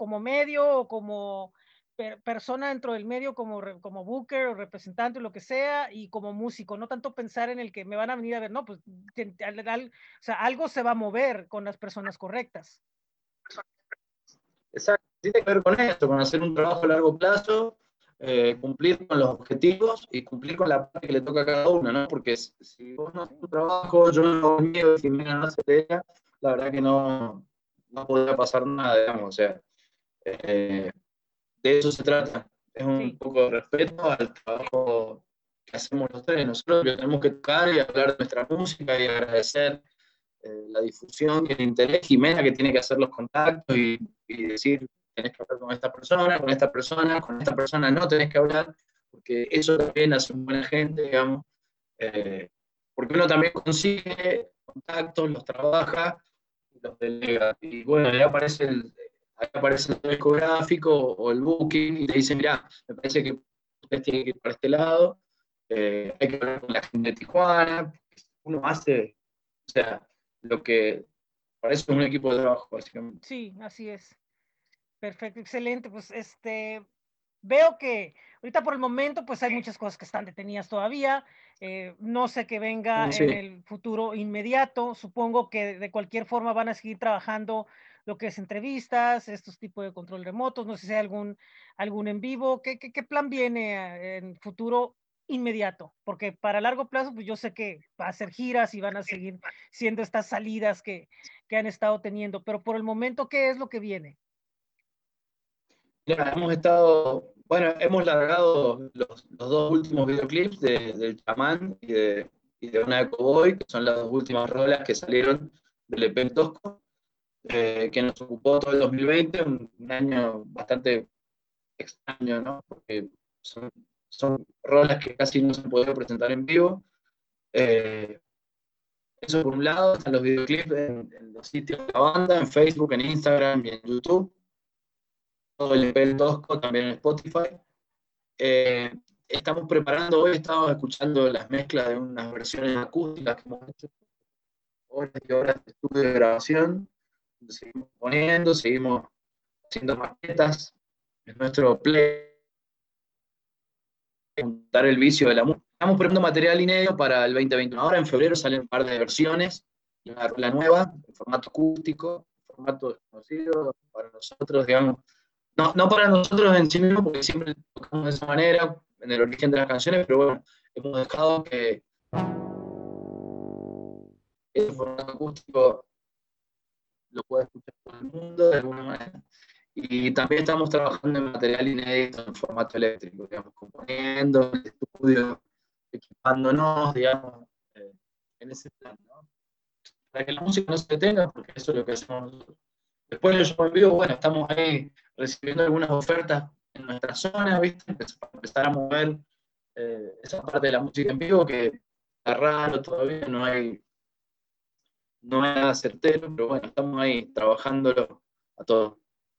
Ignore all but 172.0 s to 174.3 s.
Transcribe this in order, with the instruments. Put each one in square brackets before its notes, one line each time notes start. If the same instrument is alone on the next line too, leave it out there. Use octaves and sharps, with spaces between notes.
[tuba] G1 [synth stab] B2 E3 F#3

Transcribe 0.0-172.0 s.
Como medio o como per- persona dentro del medio, como, como booker o representante o lo que sea, y como músico, no tanto pensar en el que me van a venir a ver, no, pues al- al- o sea, algo se va a mover con las personas correctas. Exacto, tiene que ver con esto, con hacer un trabajo a largo plazo, eh, cumplir con los objetivos y cumplir con la parte que le toca a cada uno, ¿no? Porque si, si vos no haces tu trabajo, yo no hago mío, y Jimena no hace ella, la verdad que no, no podría pasar nada, digamos, o sea, eh, de eso se trata. Es un Sí. poco de respeto al trabajo que hacemos los tres. Nosotros tenemos que tocar y hablar de nuestra música y agradecer eh, la difusión y el interés. Jimena que tiene que hacer los contactos y, y decir, tenés que hablar con esta persona, con esta persona, con esta persona no tenés que hablar, porque eso también hace buena gente, digamos. Eh, porque uno también consigue contactos, los trabaja, los delega. Y bueno, ahí aparece el, aparece el discográfico o el booking y te dicen, mira, me parece que ustedes tienen que ir para este lado, eh, hay que hablar con la gente de Tijuana, uno hace, o sea, lo que, es un equipo de trabajo, básicamente. Sí, así es. Perfecto, excelente. Pues este, veo que ahorita por el momento, pues hay muchas cosas que están detenidas todavía. eh, no sé qué venga Sí. en el futuro inmediato. Supongo que de cualquier forma van a seguir trabajando lo que es entrevistas, estos tipos de control remotos. No sé si hay algún, algún en vivo. ¿Qué, qué, plan viene eh, en futuro inmediato? Porque para largo plazo, pues yo sé que va a ser giras y van a seguir siendo estas salidas que, que han estado teniendo. Pero por el momento, ¿qué es lo que viene? Hemos estado, bueno, hemos largado los, dos últimos videoclips de, del chamán y de, y de una de Cowboy, que son las dos últimas rolas que salieron del EP Tosco, eh, que nos ocupó todo el 2020, un, un año bastante extraño, ¿no? Porque son, son rolas que casi no se han podido presentar en vivo. Eh, eso por un lado, están los videoclips en, en los sitios de la banda, en Facebook, en Instagram y en YouTube todo el EP Tosco, también en Spotify. Eh, estamos preparando, hoy estamos escuchando las mezclas de unas versiones acústicas que hemos hecho, horas y horas de estudio de grabación, seguimos poniendo, seguimos haciendo maquetas, es nuestro play, juntar el vicio de la música. Estamos preparando material inédito para el 2021. Ahora en febrero salen un par de versiones, una rola nueva, en formato acústico, en formato desconocido para nosotros, digamos, no, no para nosotros en sí mismos, porque siempre tocamos de esa manera, en el origen de las canciones, pero bueno, hemos dejado que